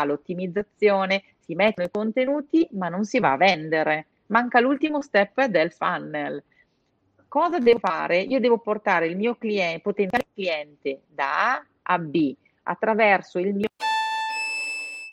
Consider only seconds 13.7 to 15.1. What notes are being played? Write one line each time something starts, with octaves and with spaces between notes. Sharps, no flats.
A5
E7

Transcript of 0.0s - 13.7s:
l'ottimizzazione, si mettono i contenuti, ma non si va a vendere. Manca l'ultimo step del funnel. Cosa devo fare? Io devo portare il mio cliente, potenziale cliente da A a B attraverso il mio